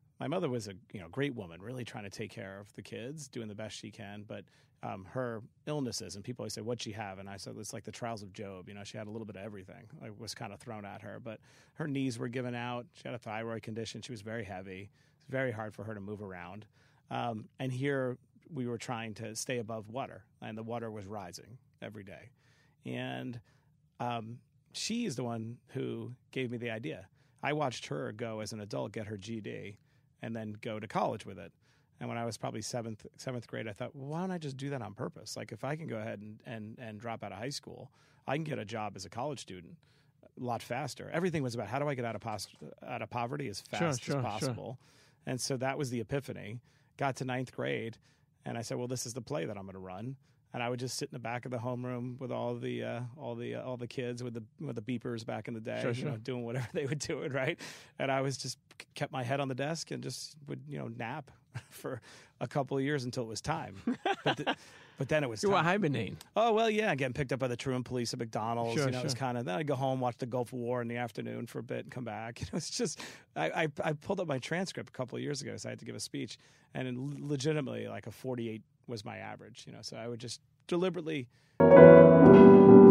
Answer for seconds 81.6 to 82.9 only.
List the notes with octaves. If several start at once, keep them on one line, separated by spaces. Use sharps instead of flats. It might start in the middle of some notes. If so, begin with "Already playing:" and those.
Already playing: F#2 E3 B3 A#4 C#5
C#5
F#2 E3 B3 B4
A#2 G3 B3 D4
A#2 G3 B3 D4